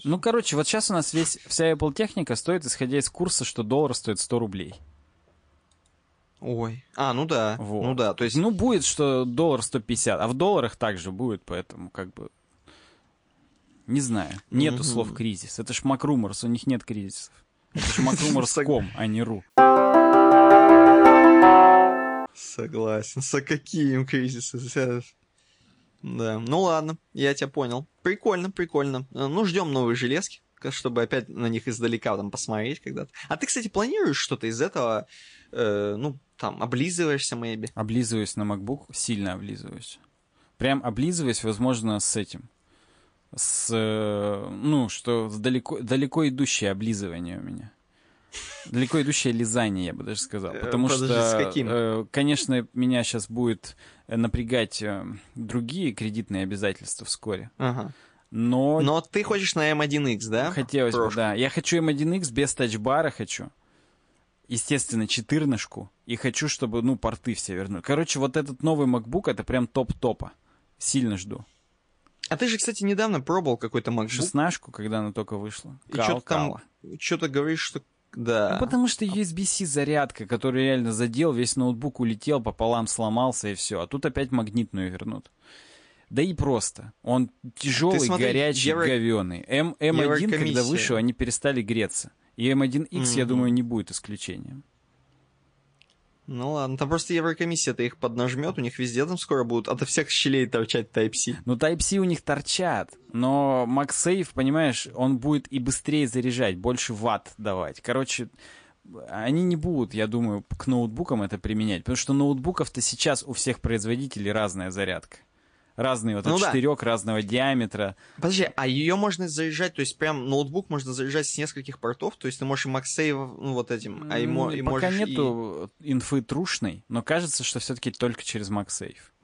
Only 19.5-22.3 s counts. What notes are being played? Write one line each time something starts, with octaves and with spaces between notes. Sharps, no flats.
C4 G4
G3
E4
G3
G3
G3
E4
G3
C4 A4
E4
F#3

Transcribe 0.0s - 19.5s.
Ну, короче, вот сейчас у нас весь, вся Apple техника стоит, исходя из курса, что доллар стоит 100 рублей. Ой, а, ну да, Вот. ну да, то есть, Ну, будет, что доллар 150, а в долларах также будет, поэтому как бы... Не знаю, нету Мгм. слов кризис. Это ж Макруморс, у них нет кризисов. Это ж Макруморс.ком, а не ру.